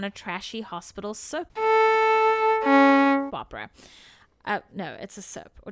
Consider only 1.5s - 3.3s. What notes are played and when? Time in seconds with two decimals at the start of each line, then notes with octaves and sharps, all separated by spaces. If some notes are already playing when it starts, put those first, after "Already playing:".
1.61 A4
2.64 C#4